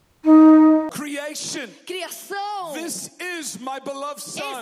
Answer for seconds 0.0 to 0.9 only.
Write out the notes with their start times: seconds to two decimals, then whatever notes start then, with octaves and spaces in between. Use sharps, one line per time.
0.25 D#4